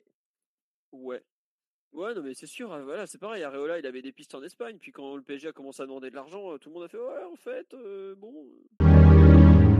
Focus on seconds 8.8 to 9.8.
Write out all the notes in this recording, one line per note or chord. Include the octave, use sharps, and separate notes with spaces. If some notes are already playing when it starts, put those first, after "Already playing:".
Already playing: E2 D#3 G3 C#4
G#2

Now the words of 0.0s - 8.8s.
Ouais. Ouais, non, mais c'est sûr, hein, voilà, c'est pareil. Areola, il avait des pistes en Espagne, puis quand le PSG a commencé à demander de l'argent, euh, tout le monde a fait Ouais, en fait, euh, bon.